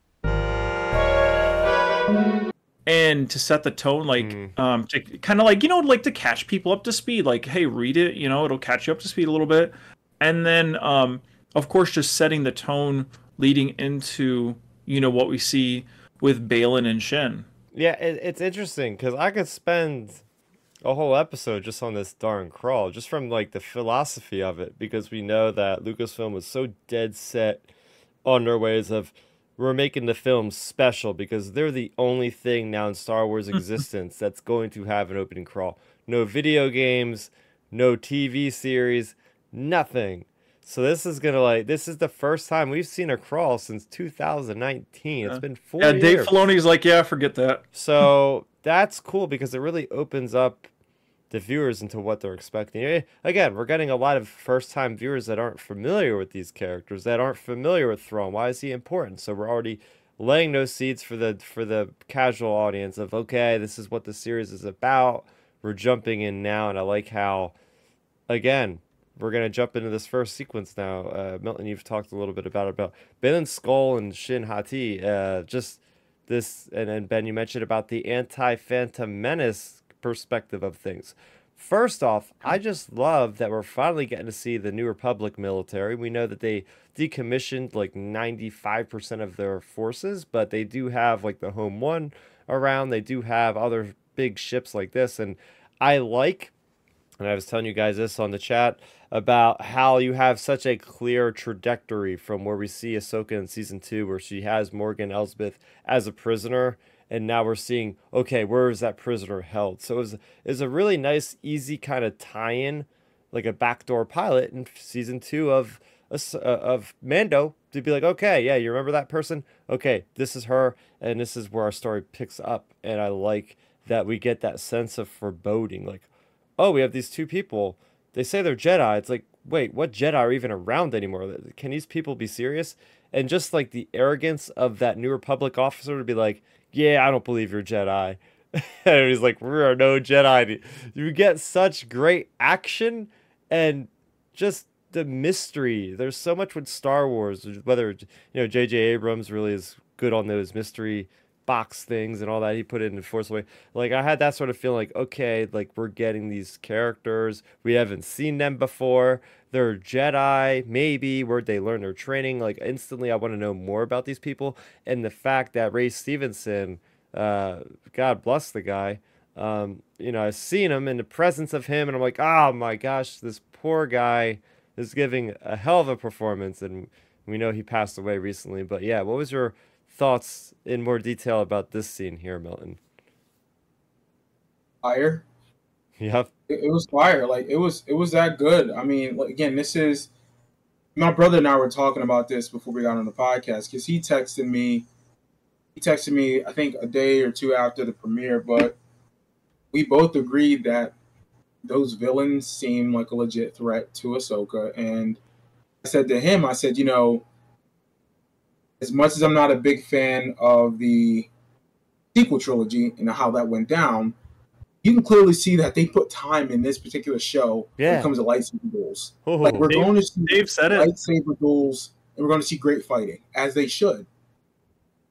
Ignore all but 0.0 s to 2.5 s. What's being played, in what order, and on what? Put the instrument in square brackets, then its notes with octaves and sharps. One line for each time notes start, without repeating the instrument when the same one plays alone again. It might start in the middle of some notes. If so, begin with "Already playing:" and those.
[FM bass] G#1 [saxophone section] F3 G3 A#4
[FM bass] D#1 [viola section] C#5 [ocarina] D#5
[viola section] G4 B4 C#5
[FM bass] G#3 [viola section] A3 F#4